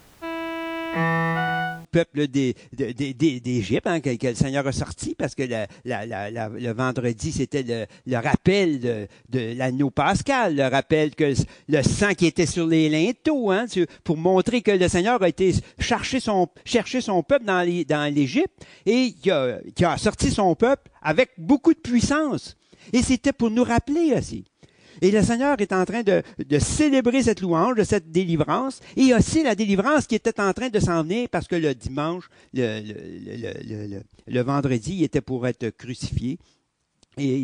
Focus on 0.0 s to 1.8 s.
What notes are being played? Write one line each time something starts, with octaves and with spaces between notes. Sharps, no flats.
E4
E3
F#5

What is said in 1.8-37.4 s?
peuple d'Égypte hein, que, le Seigneur a sorti parce que le vendredi, c'était le, rappel de, l'anneau pascal, le rappel que le sang qui était sur les linteaux, hein, pour montrer que le Seigneur a été chercher son, chercher son peuple dans l'Égypte et qui a, qui a sorti son peuple avec beaucoup de puissance. Et c'était pour nous rappeler aussi et le Seigneur est en train de, célébrer cette louange, de cette délivrance, et aussi la délivrance qui était en train de s'en venir parce que le dimanche, le, le, vendredi, il était pour être crucifié et il